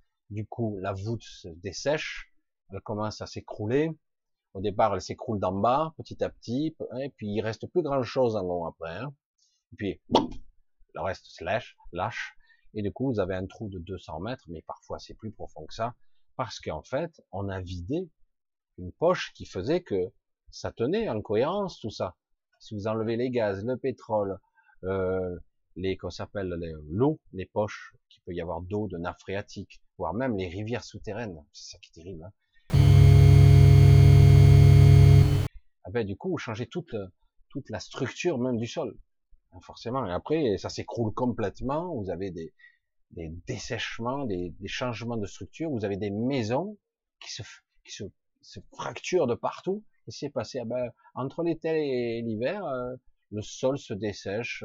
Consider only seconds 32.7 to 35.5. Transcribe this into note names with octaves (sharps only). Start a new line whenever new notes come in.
C#2 G2 C#3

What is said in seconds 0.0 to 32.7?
du coup la voûte se dessèche, elle commence à s'écrouler. Au départ, elle s'écroule d'en bas, petit à petit, et puis il reste plus grand chose en haut après. Hein. Et puis le reste se lâche, lâche, et du coup vous avez un trou de 200 mètres, mais parfois c'est plus profond que ça, parce qu'en fait on a vidé une poche qui faisait que ça tenait en cohérence tout ça. Si vous enlevez les gaz, le pétrole, euh, les qu'on s'appelle l'eau, les poches qui peut y avoir d'eau, de nappe phréatique, voire même les rivières souterraines, c'est ça qui est terrible. Hein.